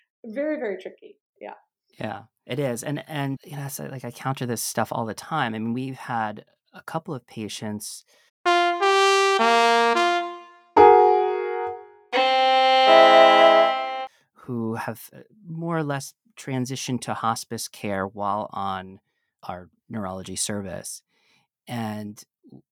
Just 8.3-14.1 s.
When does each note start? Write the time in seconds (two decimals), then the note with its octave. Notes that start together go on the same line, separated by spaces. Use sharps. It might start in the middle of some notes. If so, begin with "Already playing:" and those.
8.46 F4
8.82 G4
9.39 A#3
9.95 F4
10.76 F#4 G#4 A#4
12.13 C4
12.87 G#3 E4 E5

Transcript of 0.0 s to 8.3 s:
Very, very tricky. Yeah. Yeah, it is. And, and, you know, so like I counter this stuff all the time. I mean, we've had a couple of patients